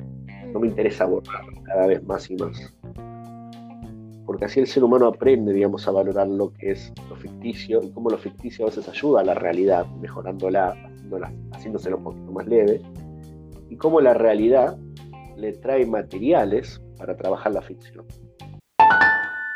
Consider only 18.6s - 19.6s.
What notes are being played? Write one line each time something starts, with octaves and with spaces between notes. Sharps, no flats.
A5
F#6
A6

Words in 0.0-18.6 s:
No me interesa borrarla cada vez más y más. Porque así el ser humano aprende, digamos, a valorar lo que es lo ficticio y cómo lo ficticio a veces ayuda a la realidad, mejorándola, haciéndola, haciéndosela un poquito más leve. Y cómo la realidad le trae materiales para trabajar la ficción.